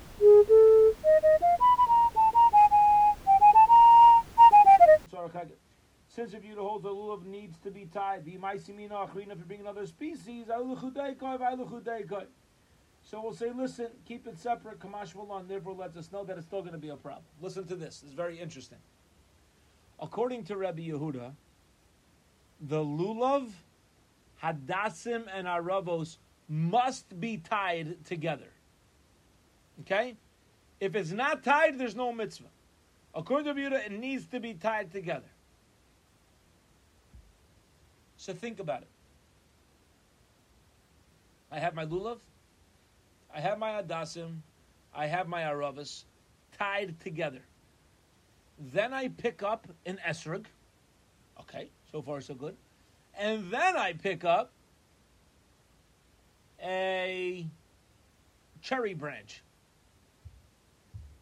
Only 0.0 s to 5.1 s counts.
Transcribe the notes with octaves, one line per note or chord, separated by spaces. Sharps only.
G#4
A4
D#5
D#5
F5
B5
B5
A#5
A5
A#5
G#5
G#5
G5
G#5
A5
A#5
A#5
G#5
G5
F5
D#5